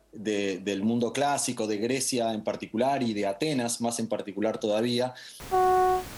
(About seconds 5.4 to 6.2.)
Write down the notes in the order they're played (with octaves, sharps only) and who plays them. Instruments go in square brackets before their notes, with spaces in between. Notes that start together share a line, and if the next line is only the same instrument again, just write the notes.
[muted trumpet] F#4